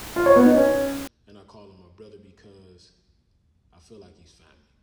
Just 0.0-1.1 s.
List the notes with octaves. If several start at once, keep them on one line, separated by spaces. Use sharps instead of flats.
F4
C#5
B3
D#4
C#4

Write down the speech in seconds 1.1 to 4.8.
and I call him my brother because I feel like he's family.